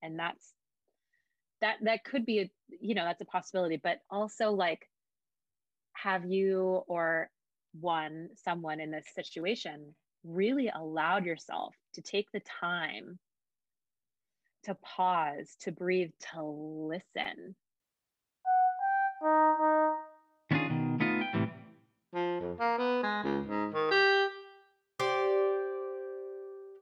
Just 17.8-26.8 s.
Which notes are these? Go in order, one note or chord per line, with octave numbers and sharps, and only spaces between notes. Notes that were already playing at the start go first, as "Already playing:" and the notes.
F#5
G5
D#4
D#4
D#3 B3 C#4 D4 F4 G#4
B2 D#3
A3 B3 D#4 F4
G5
A2 C3 E3 G3
F3
F2
A#3
B3
G#3
C#2
G#2
D#3
G4
G4 C5 D5